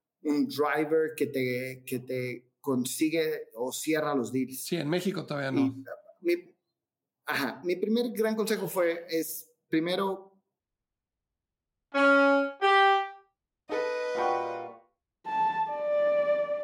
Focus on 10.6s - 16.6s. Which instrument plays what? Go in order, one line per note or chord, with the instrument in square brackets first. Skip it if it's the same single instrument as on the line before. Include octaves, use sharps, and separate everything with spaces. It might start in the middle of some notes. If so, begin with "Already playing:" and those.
[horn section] C#4
G4
[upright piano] D#4 A4 [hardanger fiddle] B4 D#5
[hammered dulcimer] A#2 G3 C#6 [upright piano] F4 F#4 G5
[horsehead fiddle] A5
D5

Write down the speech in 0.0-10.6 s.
un driver que te, que te consigue o cierra los deals. Sí, en México todavía no mi, ajá, mi primer gran consejo fue, es primero,